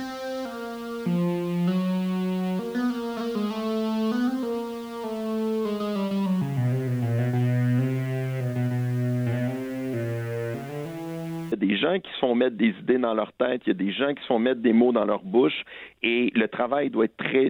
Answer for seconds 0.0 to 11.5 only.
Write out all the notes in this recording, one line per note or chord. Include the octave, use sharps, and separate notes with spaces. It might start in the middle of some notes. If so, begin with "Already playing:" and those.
Already playing: C4
A#3
F3
F#3
A#3
B3
A#3
A3
A#3
G#3
A3
B3
C4
A#3
A3
G#3
G#3
G3
G3
F#3
C#3
B2
C3
B2
A#2
B2
B2
C3
B2
B2
B2
A#2
B2
C3
A#2
C#3
D3
E3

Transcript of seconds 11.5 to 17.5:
a des gens qui se font mettre des idées dans leur tête il y a des gens qui se font mettre des mots dans leur bouche et le travail doit être très